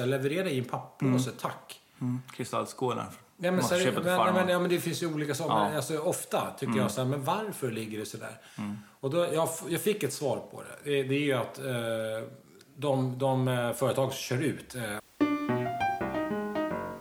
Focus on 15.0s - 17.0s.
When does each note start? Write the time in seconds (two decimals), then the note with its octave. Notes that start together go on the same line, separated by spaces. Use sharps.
15.21 D4
15.49 B2
15.65 F5
15.81 G5
16.01 C2
16.14 D#4
16.30 G#3
16.55 D#4
16.71 F#1